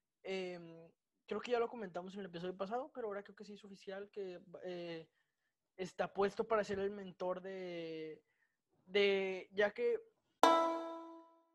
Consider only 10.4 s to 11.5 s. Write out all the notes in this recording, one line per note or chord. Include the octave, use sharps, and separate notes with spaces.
E4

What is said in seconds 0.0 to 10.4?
em, creo que ya lo comentamos en el episodio pasado, pero ahora creo que sí es oficial que eh, está puesto para ser el mentor de, de ya que